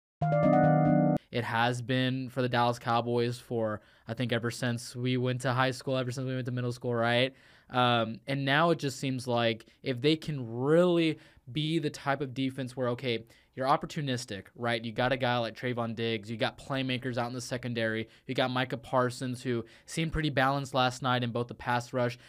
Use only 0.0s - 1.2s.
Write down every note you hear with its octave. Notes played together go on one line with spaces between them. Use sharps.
D#3 F5
D5
F#3 B3 D4 D#5
F#5
D#3 F5
F#3 B3 D4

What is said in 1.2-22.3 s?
It has been for the Dallas Cowboys for I think ever since we went to high school, ever since we went to middle school, right? Um, and now it just seems like if they can really be the type of defense where okay, you're opportunistic, right? You got a guy like Trevon Diggs. You got playmakers out in the secondary. You got Micah Parsons, who seemed pretty balanced last night in both the pass rush